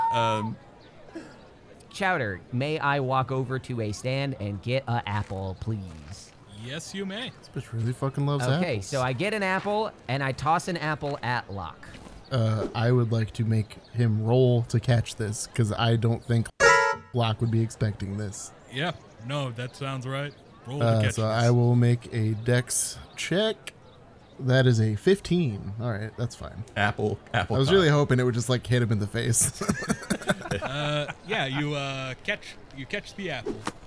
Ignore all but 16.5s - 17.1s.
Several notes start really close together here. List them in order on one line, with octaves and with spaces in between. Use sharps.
C#5 A#4 A4 B5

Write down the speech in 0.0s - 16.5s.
Um, Chowder, may I walk over to a stand and get a apple, please? Yes, you may. This bitch really fucking loves Okay, apples. so I get an apple and I toss an apple at Locke. uh, I would like to make him roll to catch this because I don't think